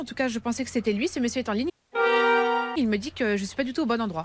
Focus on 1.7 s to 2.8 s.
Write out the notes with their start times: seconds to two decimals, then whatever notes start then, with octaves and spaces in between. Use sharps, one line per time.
1.95 B3 G4 A#4 A#5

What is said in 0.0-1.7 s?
En tout cas, je pensais que c'était lui. Ce monsieur est en ligne.